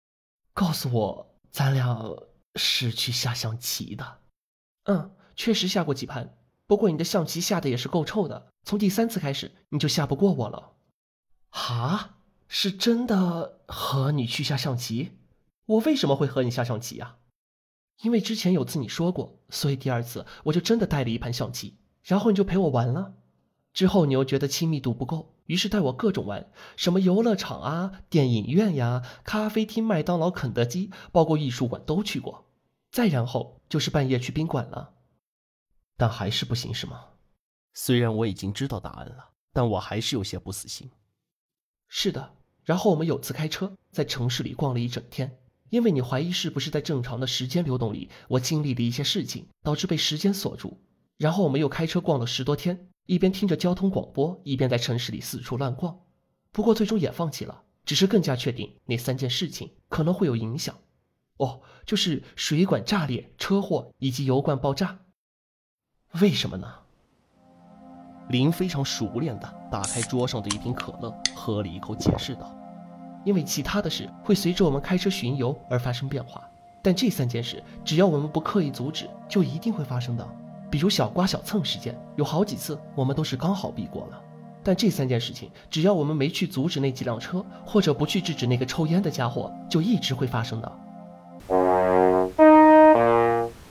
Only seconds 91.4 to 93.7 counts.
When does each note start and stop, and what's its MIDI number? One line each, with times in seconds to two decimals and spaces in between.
91.50 92.22 42
92.39 92.92 63
92.94 93.42 46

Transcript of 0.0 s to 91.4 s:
告诉我，咱俩是去下象棋的？嗯，确实下过几盘。不过你的象棋下的也是够臭的。从第三次开始，你就下不过我了。哈，是真的和你去下象棋？我为什么会和你下象棋呀？因为之前有次你说过，所以第二次我就真的带了一盘象棋，然后你就陪我玩了。之后你又觉得亲密度不够，于是带我各种玩，什么游乐场啊、电影院呀、咖啡厅、麦当劳、肯德基，包括艺术馆都去过。再然后就是半夜去宾馆了，但还是不行是吗？虽然我已经知道答案了，但我还是有些不死心。是的，然后我们有次开车在城市里逛了一整天，因为你怀疑是不是在正常的时间流动里，我经历了一些事情，导致被时间锁住。然后我们又开车逛了十多天，一边听着交通广播，一边在城市里四处乱逛。不过最终也放弃了，只是更加确定那三件事情可能会有影响。哦，就是水管炸裂、车祸以及油罐爆炸。为什么呢？林非常熟练的打开桌上的一瓶可乐，喝了一口，解释道：“因为其他的事会随着我们开车巡游而发生变化，但这三件事，只要我们不刻意阻止，就一定会发生的。比如小刮小蹭事件，有好几次我们都是刚好避过了。但这三件事情，只要我们没去阻止那几辆车，或者不去制止那个抽烟的家伙，就一直会发生的。